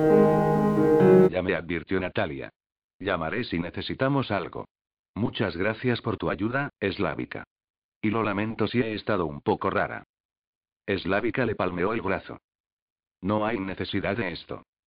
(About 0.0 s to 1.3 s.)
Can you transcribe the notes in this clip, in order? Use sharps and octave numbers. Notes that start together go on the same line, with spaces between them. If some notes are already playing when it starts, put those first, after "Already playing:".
Already playing: D#3
G#3
D#3
G#3
D#3
F#3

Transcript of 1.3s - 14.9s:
llame, advirtió Natalia. Llamaré si necesitamos algo. Muchas gracias por tu ayuda, Eslávica. Y lo lamento si he estado un poco rara. Eslávica le palmeó el brazo. No hay necesidad de esto.